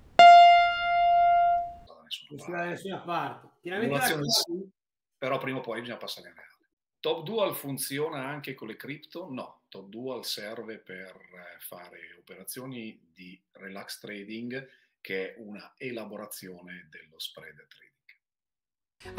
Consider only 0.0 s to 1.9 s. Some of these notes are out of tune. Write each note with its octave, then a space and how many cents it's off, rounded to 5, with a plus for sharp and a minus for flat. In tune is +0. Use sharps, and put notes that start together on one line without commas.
F5 -10